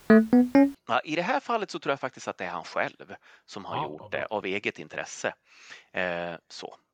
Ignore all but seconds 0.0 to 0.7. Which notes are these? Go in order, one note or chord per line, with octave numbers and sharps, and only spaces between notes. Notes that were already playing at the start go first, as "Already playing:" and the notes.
A3
B3
C#4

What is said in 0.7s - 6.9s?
Ja, I det här fallet så tror jag faktiskt att det är han själv som har ja, gjort det av eget intresse. Eh, så.